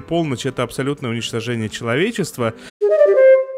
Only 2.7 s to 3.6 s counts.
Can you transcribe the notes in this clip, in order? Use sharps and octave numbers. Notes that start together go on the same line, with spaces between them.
G#4
D#5
D5
G4
C5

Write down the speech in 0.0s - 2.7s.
полночь это абсолютное уничтожение человечества,